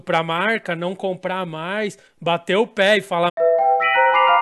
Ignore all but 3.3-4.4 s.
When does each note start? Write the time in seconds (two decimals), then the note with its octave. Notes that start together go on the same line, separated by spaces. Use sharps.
3.37 B4 E5
3.58 G5
3.80 E6 A#6 B6 D7 D#7 F#7
3.94 C5 A#5 F#6
4.12 G#5 A#5 B5 D6 C7 F7
4.27 F5 A#5 D6 F6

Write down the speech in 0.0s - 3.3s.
pra marca, não comprar mais, bater o pé e falar,